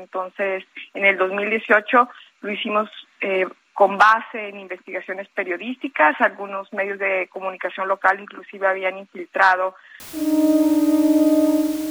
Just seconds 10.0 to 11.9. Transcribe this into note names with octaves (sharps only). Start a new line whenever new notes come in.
D4 D#4